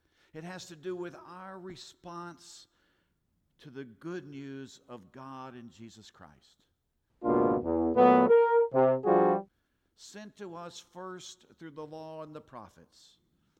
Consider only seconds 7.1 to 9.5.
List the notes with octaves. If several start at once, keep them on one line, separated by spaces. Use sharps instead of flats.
G#1 C#2 B2 A#3 D4 F4
E2
A#2 F#3 A3 B3
A#4
C3
F3 G3 D4 F4 F#4 G#4